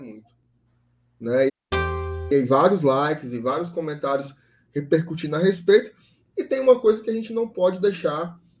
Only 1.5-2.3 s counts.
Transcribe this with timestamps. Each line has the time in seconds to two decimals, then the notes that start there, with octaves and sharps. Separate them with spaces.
1.72 E2 G4 C5 G5